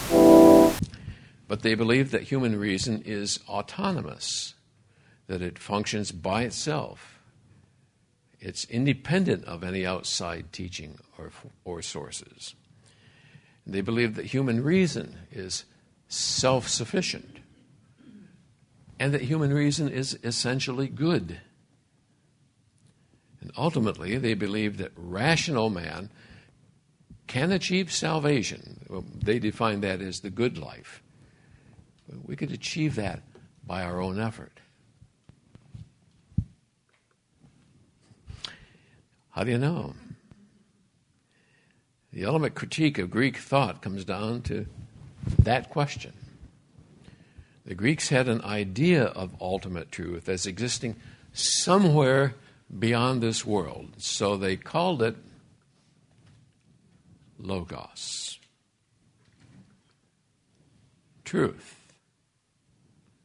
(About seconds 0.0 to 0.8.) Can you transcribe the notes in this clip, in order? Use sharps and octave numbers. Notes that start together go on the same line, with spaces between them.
A2 E3 G3 B3 D4 E4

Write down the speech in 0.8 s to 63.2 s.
But they believe that human reason is autonomous, that it functions by itself. It's independent of any outside teaching or, or sources. They believe that human reason is self sufficient and that human reason is essentially good. And ultimately, they believe that rational man can achieve salvation. Well, they define that as the good life. We could achieve that by our own effort. How do you know? The ultimate critique of Greek thought comes down to that question. The Greeks had an idea of ultimate truth as existing somewhere beyond this world. So they called it Logos. Truth.